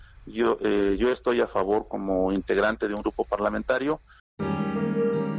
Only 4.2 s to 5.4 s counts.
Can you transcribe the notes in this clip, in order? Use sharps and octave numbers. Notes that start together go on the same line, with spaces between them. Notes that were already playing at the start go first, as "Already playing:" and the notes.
D#3 G3 G#3 C#4 G4
A#3
D#3 G#3 C#4 G4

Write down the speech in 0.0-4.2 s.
Yo, eh, yo estoy a favor como integrante de un grupo parlamentario,